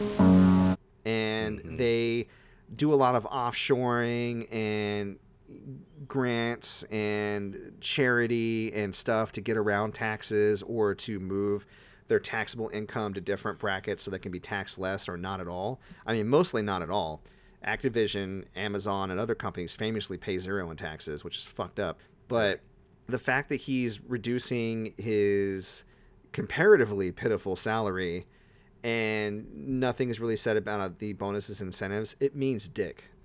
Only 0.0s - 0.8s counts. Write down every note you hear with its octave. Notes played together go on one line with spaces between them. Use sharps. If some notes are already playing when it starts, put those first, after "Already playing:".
Already playing: G#3
F#2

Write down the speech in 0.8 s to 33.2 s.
and mm-hmm. they do a lot of offshoring and grants and charity and stuff to get around taxes or to move their taxable income to different brackets so they can be taxed less or not at all. I mean, mostly not at all. Activision, Amazon, and other companies famously pay zero in taxes, which is fucked up. But the fact that he's reducing his comparatively pitiful salary and nothing is really said about the bonuses and incentives, it means dick,